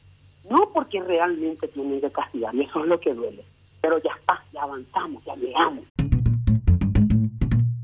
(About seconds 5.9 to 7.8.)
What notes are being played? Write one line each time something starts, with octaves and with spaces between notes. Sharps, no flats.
C#3
B2
A#2
A2
F2
G2
G#2
A2
B2
A#2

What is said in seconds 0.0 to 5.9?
No porque realmente tienen que castigar, y eso es lo que duele pero ya está, ya avanzamos, ya llegamos.